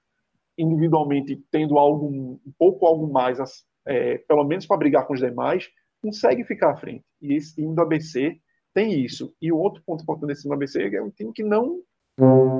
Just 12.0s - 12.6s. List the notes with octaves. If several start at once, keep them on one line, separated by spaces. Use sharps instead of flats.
C3